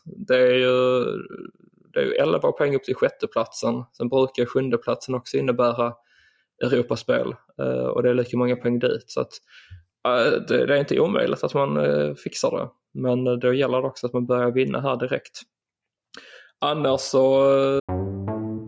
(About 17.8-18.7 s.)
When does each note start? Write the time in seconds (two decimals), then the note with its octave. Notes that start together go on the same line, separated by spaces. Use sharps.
17.89 F#2
17.99 G2
18.28 A2